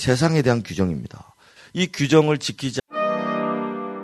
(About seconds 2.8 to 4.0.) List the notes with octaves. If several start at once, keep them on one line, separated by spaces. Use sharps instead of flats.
E3 G3 A#3 D4 D#5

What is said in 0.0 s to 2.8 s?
세상에 대한 규정입니다. 이 규정을 지키지